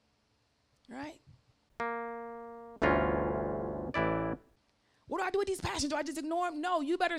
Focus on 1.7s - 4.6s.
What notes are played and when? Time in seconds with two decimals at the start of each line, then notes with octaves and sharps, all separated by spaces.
1.80 A#3
2.82 G1 D2 E3 C#4 F4 A#5
3.94 A1 E3 E4 D5